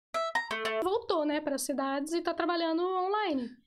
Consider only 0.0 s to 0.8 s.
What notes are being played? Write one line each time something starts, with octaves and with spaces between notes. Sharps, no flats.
E5
A#5
A3
A3